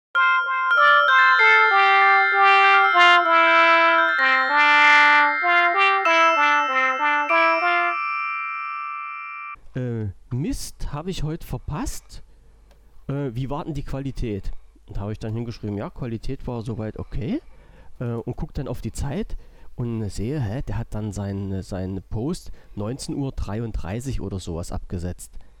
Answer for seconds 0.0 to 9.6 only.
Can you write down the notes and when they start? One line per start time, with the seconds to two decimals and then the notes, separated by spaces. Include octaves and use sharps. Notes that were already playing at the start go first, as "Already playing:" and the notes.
0.15 C5 F6
0.46 C5
0.71 F6
0.77 D5 E6
0.88 F6
1.08 C5 G6
1.18 A6
1.39 A4 C7
1.71 G4
2.02 A6
2.32 G4
2.64 G6
2.74 F6
2.84 E6
2.94 F4
3.25 E4 E6
3.36 E6
3.47 G6
3.88 F6
3.98 G6
4.09 A6
4.19 C4 A#6
4.49 D4
4.82 C7
5.43 F4
5.74 G4
6.05 E4 E6 E7
6.37 D4
6.68 C4
6.99 D4
7.29 E4 D6 D7
7.61 F4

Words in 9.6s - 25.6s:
äh, Mist, habe ich heute verpasst. Äh, wie war denn die Qualität? Und habe ich dann hingeschrieben, ja, Qualität war soweit okay. Äh, und gucke dann auf die Zeit und sehe, hä, der hat dann seinen sein Post 19.33 Uhr oder sowas abgesetzt.